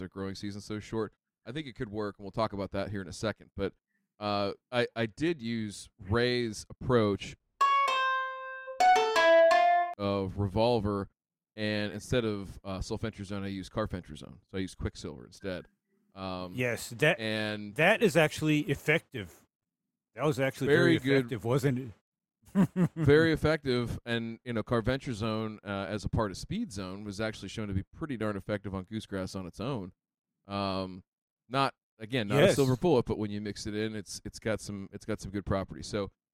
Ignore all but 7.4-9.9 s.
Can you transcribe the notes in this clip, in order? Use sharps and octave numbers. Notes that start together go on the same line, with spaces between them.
C#5
C5
F#5
A4
E4
F4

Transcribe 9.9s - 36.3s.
of revolver, and instead of uh, sulfentrazone, I used carfentrazone. So I used Quicksilver instead. Um, yes, that and that is actually effective. That was actually Very very, good. effective, wasn't it? very effective and you know carfentrazone uh, as a part of speed zone was actually shown to be pretty darn effective on goosegrass on its own um not again not a silver bullet but when you mix it in it's it's got some it's got some good properties. So